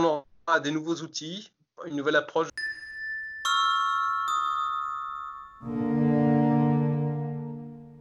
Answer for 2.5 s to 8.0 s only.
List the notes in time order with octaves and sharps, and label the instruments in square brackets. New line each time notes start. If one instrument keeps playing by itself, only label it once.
[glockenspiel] A6
C#6 E6 F6
D#6
[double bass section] D3 A#3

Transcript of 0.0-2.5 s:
aura des nouveaux outils, une nouvelle approche